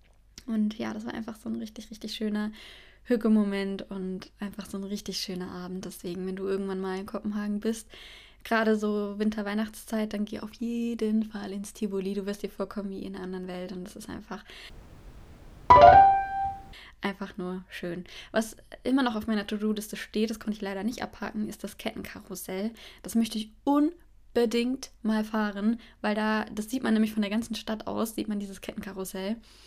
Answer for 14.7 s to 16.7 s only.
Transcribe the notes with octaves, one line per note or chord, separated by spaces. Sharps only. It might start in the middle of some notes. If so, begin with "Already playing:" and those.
B5
D5
F5
F#5
G5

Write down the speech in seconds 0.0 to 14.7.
Und ja, das war einfach so ein richtig, richtig schöner Hücke-Moment und einfach so ein richtig schöner Abend. Deswegen, wenn du irgendwann mal in Kopenhagen bist, gerade so Winter-Weihnachtszeit, dann geh auf jeden Fall ins Tivoli. Du wirst dir vorkommen wie in einer anderen Welt und das ist einfach,